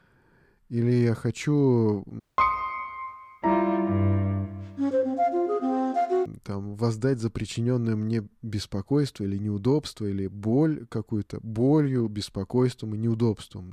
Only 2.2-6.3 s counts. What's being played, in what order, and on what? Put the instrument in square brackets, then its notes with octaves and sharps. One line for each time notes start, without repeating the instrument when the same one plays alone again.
[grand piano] C6 D#6 C#7
[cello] G3 F4 [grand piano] E4 A#5
[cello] G2
[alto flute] C#4
C5
C4
F5
F4
G#4
C4
F5
F#4